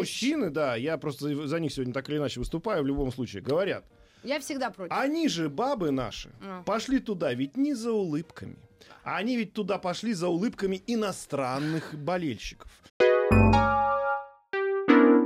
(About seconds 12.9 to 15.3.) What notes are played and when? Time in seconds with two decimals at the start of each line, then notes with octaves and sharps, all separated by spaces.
13.00 F#4 G#4 B4 D#5
13.31 G#1 G2 A3 D#7
13.53 C#5 G#5 A#5 D6 F6
14.53 G4
14.88 B3 C#4 D4 E4 A#4 C5